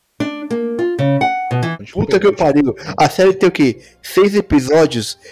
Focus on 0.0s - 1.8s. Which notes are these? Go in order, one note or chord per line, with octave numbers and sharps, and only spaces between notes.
D4
A#3
F4
C#3
F#5
B2
E3